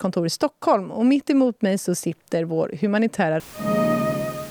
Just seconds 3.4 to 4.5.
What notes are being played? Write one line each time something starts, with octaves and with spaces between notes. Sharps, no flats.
D#2 C#3 F3 G#3 D#4 D#5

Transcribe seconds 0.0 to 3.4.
kontor i Stockholm. Och mitt emot mig så sitter vår humanitära